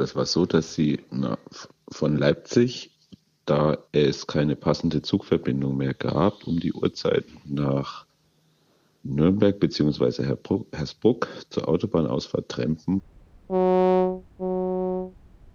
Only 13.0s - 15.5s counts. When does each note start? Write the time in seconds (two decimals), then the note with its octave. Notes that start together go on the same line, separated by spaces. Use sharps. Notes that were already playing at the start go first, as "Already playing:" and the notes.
13.51 F#3
14.41 F#3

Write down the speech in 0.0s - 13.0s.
das war so, dass sie na, von Leipzig, da es keine passende Zugverbindung mehr gab, um die Uhrzeit nach Nürnberg bzw. Hersbruck zur Autobahnausfahrt trampen